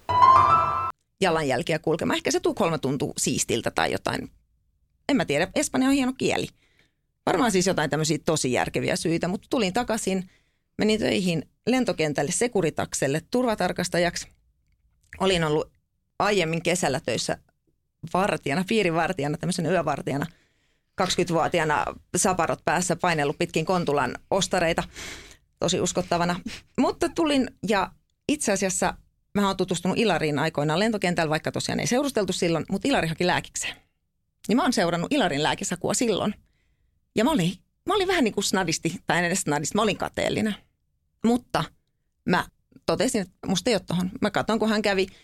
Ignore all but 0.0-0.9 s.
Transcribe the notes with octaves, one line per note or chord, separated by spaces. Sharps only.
B5
C6
D6
E6